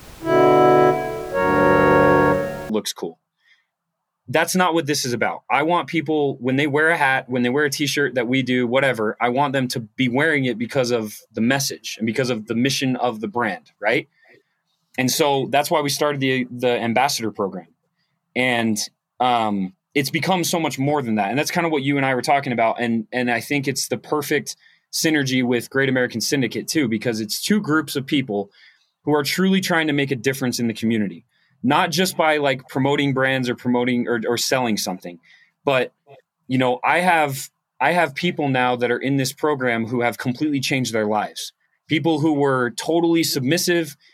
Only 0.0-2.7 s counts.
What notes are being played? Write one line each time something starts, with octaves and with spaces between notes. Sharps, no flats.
B2 D3 E4
D2 G2 F#3 A#4 C#5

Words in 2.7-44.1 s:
looks cool that's not what this is about. I want people when they wear a hat, when they wear a t-shirt that we do, whatever, I want them to be wearing it because of the message and because of the mission of the brand, right? And so that's why we started the the ambassador program. And um, it's become so much more than that. And that's kind of what you and I were talking about and and I think it's the perfect synergy with Great American Syndicate too because it's two groups of people who are truly trying to make a difference in the community not just by like promoting brands or promoting or, or selling something, but you know, I have I have people now that are in this program who have completely changed their lives. People who were totally submissive